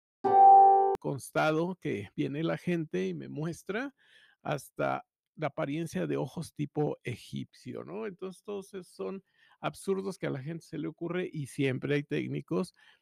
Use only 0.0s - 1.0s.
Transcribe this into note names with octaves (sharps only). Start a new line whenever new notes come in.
G4 A4 B4 F#5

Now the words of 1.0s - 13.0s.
constado que viene la gente y me muestra hasta la apariencia de ojos tipo egipcio, ¿no? Entonces, todos esos son absurdos que a la gente se le ocurre y siempre hay técnicos